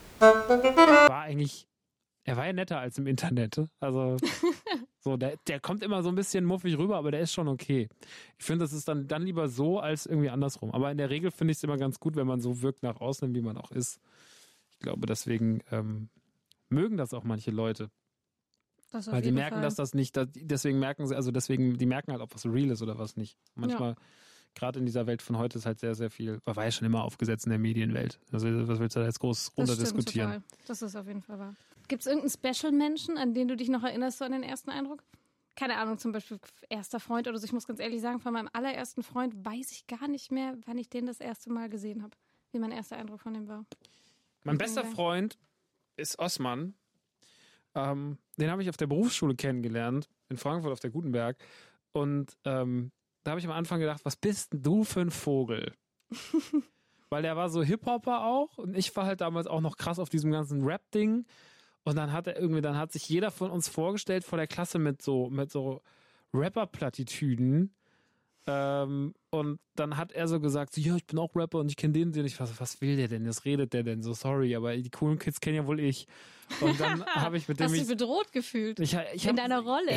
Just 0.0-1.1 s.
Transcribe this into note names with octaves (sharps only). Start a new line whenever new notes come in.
A3
B3
C4
E4
D#4
D4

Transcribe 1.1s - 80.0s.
war eigentlich, er war ja netter als im Internet. Also so, der, der kommt immer so ein bisschen muffig rüber, aber der ist schon okay. Ich finde, das ist dann, dann lieber so als irgendwie andersrum. Aber in der Regel finde ich es immer ganz gut, wenn man so wirkt nach außen, wie man auch ist. Ich glaube, deswegen ähm, mögen das auch manche Leute. Das Weil die merken, dass das nicht, dass- deswegen merken sie, also deswegen, die merken halt, ob was real ist oder was nicht. Manchmal, gerade in dieser Welt von heute ist halt sehr, sehr viel, war ja schon immer aufgesetzt in der Medienwelt. Also was willst du da jetzt groß runter diskutieren? Total. Das ist auf jeden Fall wahr. Gibt es irgendeinen Special-Menschen, an den du dich noch erinnerst, so an den ersten Eindruck? Keine Ahnung, zum Beispiel erster Freund oder so. Ich muss ganz ehrlich sagen, von meinem allerersten Freund weiß ich gar nicht mehr, wann ich den das erste Mal gesehen habe. Wie mein erster Eindruck von dem war. Mein bester. Freund ist Osman. Ähm, den habe ich auf der Berufsschule kennengelernt, in Frankfurt auf der Gutenberg. Und ähm, da habe ich am Anfang gedacht, was bist denn du für ein Vogel? Weil der war so Hip-Hopper auch und ich war halt damals auch noch krass auf diesem ganzen Rap-Ding. Und dann hat er irgendwie, dann hat sich jeder von uns vorgestellt vor der Klasse mit so, mit so Rapper-Plattitüden. Ähm, und dann hat er so gesagt, so, ja, ich bin auch Rapper und ich kenne den, den ich was, was will der denn? Was redet der denn? So sorry, aber die coolen Kids kennen ja wohl ich. Und dann habe ich mit dem Hast du ich, dich bedroht gefühlt? ich, ich in hab- deiner Rolle?